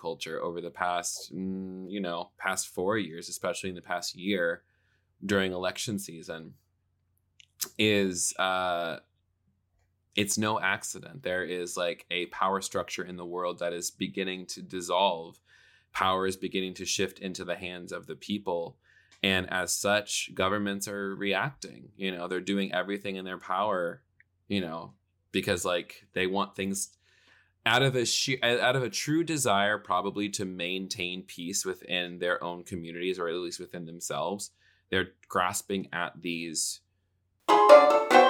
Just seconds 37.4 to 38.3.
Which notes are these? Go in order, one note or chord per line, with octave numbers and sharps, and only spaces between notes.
G#4 B5 C6
D3 C#4 D5
A4
B3 F#4 C5 G5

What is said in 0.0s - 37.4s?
culture over the past, mm, you know, past four years, especially in the past year during election season, is uh, it's no accident. There is like a power structure in the world that is beginning to dissolve. Power is beginning to shift into the hands of the people. And as such, governments are reacting. You know, they're doing everything in their power, you know, because like they want things out of a out of a true desire probably to maintain peace within their own communities or at least within themselves. They're grasping at these